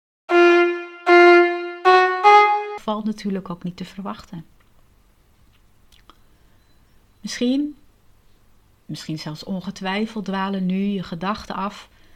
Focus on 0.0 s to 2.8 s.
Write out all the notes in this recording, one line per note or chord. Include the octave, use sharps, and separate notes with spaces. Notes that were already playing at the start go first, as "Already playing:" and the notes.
F4
F4
F#4
G#4